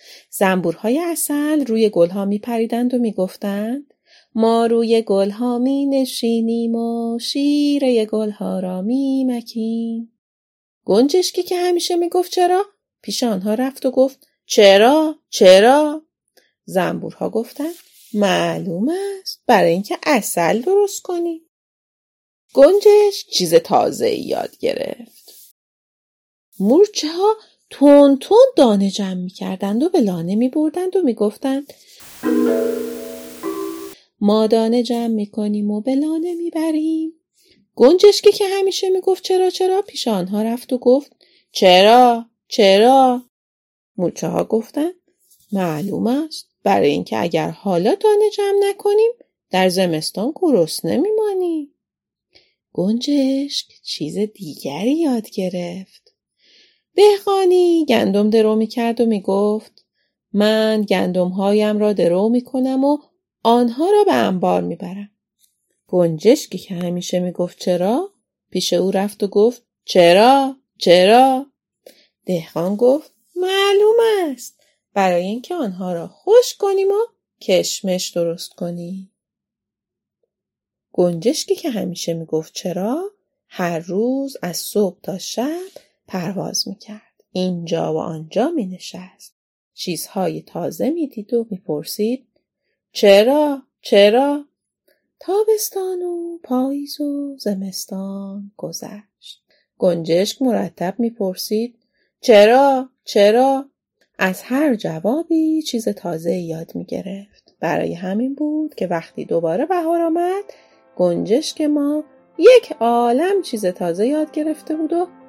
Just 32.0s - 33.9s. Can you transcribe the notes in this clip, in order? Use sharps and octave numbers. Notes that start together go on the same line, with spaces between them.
B3 D#4 E4 G#4 A#4 B4
A4 A#4 C#5 E5
E4 G4